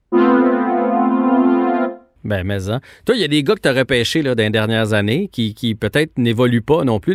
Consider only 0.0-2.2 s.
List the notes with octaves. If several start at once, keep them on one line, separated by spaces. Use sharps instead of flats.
A3 B3 C4 F4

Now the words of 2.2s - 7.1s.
Ben, mais hein. Toi, il y a des gars que tu as repêchés là, dans les dernières années qui, qui peut-être n'évoluent pas non plus.